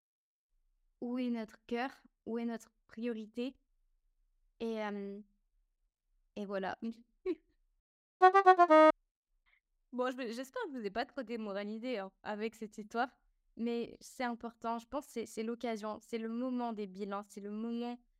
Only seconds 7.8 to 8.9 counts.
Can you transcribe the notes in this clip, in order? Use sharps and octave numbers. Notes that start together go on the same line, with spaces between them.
F#4
G4
F#4
F4
D#4